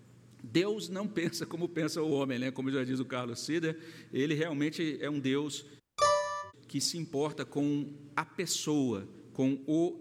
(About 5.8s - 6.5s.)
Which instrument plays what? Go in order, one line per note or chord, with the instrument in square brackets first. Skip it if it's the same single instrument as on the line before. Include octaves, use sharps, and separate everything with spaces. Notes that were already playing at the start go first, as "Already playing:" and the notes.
[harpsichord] D6
D5
B5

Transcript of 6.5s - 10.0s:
que se importa com a pessoa, com o